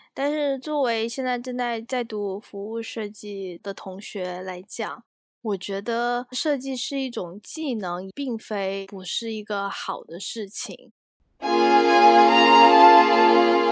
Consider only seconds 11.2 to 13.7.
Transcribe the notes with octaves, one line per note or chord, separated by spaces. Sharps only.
A#3 C#4 F4 G#4 G#5
G#5
A#5
A5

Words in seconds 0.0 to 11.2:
但是作为现在正在在读服务设计的同学来讲，我觉得设计是一种技能，并非不是一个好的事情。